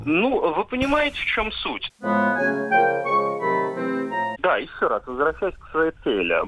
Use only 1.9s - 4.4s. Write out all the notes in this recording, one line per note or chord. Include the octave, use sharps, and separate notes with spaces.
A2 F3 G#3 B3
C#3 F#3 A3 C#4 G#5
C#3 F3 A#3 G5
C#3 F3 G#3 C#6
C3 D#3 F#3 A3 B5
C3 E3 A3 C4
A2 F3 A3 A#5